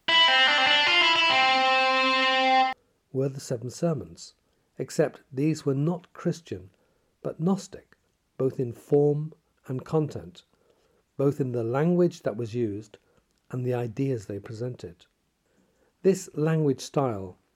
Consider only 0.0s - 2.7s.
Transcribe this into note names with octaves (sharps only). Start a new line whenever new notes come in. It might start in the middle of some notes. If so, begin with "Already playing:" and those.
E4
C4
D4
C4
D4
F4
E4
E4
C4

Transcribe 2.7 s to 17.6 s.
were the seven sermons, except these were not Christian, but Gnostic, both in form and content, both in the language that was used and the ideas they presented. This language style